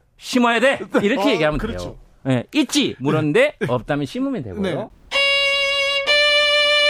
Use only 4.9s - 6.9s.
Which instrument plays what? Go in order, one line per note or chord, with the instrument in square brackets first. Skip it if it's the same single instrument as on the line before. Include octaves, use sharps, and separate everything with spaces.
[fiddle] C#5
D5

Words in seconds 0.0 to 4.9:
심어야 돼. 이렇게 어, 얘기하면 그렇죠. 돼요. 네, 있지 물었는데 네. 없다면 심으면 되고요.